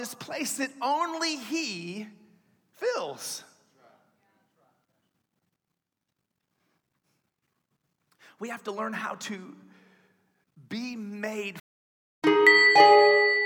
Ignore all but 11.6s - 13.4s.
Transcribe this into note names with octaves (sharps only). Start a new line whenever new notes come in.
D#4 G#4
B6
G#4 D5 G#5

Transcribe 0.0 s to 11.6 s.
this place that only He fills. We have to learn how to be made